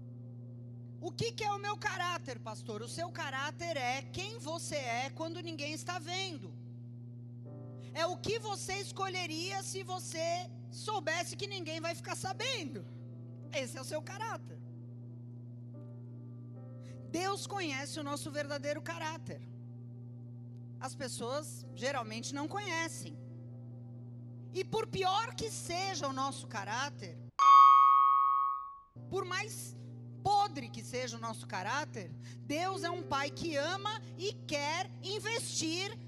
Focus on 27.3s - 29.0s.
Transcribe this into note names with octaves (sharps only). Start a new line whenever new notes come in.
C#6 D#6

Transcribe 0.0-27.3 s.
O que, que, é o meu caráter, pastor? O seu caráter é quem você é quando ninguém está vendo. É o que você escolheria se você soubesse que ninguém vai ficar sabendo. Esse é o seu caráter. Deus conhece o nosso verdadeiro caráter. As pessoas geralmente não conhecem. E por pior que seja o nosso caráter,